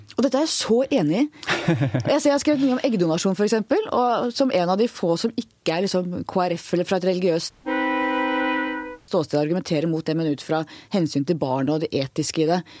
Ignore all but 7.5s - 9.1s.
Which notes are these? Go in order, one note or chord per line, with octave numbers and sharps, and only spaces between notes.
C4 D#4 B4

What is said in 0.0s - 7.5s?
Og dette er jeg så enig i. Jeg, ser jeg har skrevet mye om eggdonasjon f.eks., og som en av de få som ikke er liksom KrF eller fra et religiøst